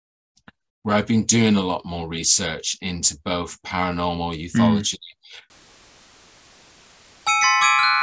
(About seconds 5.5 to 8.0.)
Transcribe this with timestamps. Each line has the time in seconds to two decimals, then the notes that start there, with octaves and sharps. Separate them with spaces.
7.27 G#5 E6 C#7 D#7
7.41 C6 A6 B6 C#7
7.61 D6 E6 G#6 D7 D#7
7.79 F6 F#6